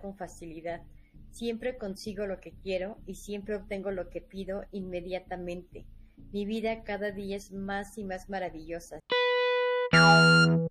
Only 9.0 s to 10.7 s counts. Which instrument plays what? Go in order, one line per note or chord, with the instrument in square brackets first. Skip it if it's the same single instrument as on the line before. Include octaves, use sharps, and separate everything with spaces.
[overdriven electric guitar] B4
[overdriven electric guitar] E2 [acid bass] E3 [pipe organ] F6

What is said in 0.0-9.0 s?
con facilidad. Siempre consigo lo que quiero y siempre obtengo lo que pido inmediatamente. Mi vida cada día es más y más maravillosa,